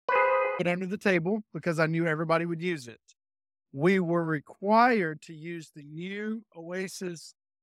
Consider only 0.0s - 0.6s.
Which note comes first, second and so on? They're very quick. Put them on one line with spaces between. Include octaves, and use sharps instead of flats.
B4 C5 G#4